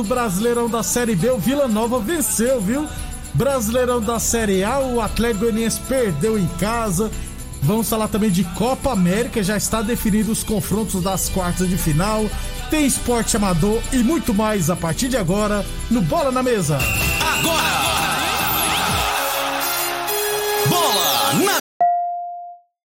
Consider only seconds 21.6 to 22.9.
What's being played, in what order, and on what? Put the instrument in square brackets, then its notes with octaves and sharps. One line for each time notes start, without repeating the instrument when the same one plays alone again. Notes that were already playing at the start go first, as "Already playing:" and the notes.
[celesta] F5